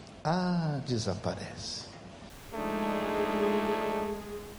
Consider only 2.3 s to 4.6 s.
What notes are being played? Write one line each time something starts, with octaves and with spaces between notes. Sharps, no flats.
F3 G#3 A3 D4 D#4 G#4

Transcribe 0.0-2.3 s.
Ah, desaparece.